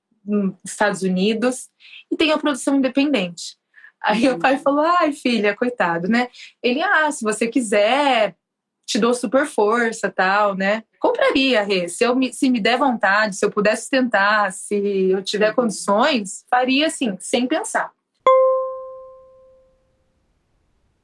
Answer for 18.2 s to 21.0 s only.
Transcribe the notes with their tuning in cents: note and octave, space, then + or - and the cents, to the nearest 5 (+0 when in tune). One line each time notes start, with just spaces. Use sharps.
C5 -5 C6 +0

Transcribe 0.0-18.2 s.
nos Estados Unidos e tenho a produção independente. Aí uhum. o pai falou, ai, filha, coitado, né? Ele, ah, se você quiser, te dou super força, tal, né? Compraria, Rê. Se, eu me, se me der vontade, se eu puder sustentar, se eu tiver uhum. condições, faria assim, sem pensar.